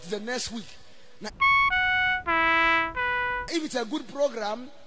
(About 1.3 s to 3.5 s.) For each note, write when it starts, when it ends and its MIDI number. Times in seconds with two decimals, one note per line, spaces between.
1.41 1.68 85
1.71 2.18 78
2.28 2.90 64
2.96 3.44 71